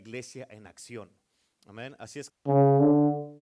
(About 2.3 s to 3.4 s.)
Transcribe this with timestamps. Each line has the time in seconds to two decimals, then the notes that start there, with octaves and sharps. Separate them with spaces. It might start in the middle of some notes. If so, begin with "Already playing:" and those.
2.47 C#3
2.80 D3